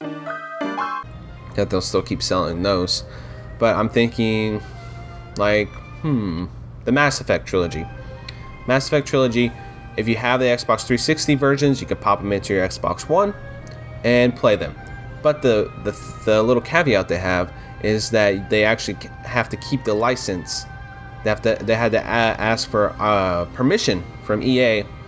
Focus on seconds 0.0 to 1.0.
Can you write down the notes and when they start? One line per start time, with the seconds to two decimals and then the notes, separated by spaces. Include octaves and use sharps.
0.01 D#3 D4
0.26 E5 D#6 G6
0.61 G3 A#3 D4
0.77 G#5 C6 C#6 E6 G6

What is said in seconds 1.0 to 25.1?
that they'll still keep selling those. But I'm thinking, like, hmm, the Mass Effect trilogy. Mass Effect trilogy. If you have the Xbox 360 versions, you can pop them into your Xbox One and play them. But the the, the little caveat they have is that they actually have to keep the license. They have to they had to ask for uh, permission from EA,